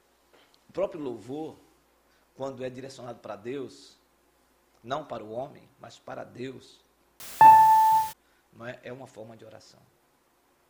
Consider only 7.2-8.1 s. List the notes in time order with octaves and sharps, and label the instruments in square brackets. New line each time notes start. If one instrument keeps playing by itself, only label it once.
[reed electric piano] A5